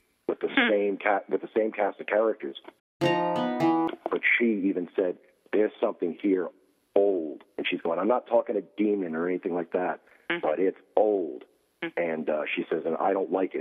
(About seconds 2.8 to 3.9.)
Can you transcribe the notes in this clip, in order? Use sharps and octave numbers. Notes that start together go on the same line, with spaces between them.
F3 D#4 A#5
B3
E3